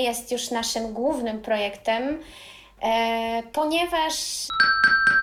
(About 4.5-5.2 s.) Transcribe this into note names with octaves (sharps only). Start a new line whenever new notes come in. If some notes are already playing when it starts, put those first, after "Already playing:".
Already playing: E6
G6
G6
G6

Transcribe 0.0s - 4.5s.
jest już naszym głównym projektem, ponieważ